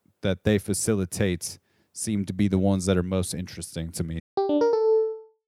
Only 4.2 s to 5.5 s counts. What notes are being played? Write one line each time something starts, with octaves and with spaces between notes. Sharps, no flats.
G4
D4
A#4
A4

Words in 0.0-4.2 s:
that they facilitate seem to be the ones that are most interesting to me.